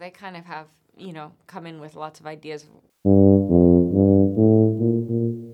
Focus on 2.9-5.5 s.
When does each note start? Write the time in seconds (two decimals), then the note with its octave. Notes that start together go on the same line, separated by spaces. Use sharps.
3.06 G2
3.49 F2
3.93 G2
4.37 A2
4.80 A#2
5.09 A#2